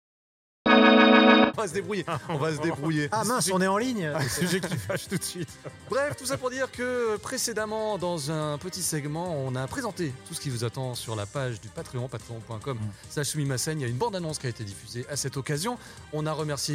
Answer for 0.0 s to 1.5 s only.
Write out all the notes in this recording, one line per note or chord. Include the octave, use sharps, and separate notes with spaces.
A3 B3 D#4 C#5 F#5 D#6